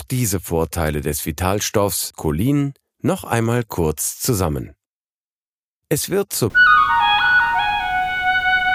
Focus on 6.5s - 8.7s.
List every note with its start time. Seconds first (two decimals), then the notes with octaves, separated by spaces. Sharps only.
6.55 F#6
6.66 D#6
6.77 C#6
6.88 A#5
7.00 G#5
7.19 F#6
7.40 A#5
7.54 F#5
7.59 G#5
7.80 F#5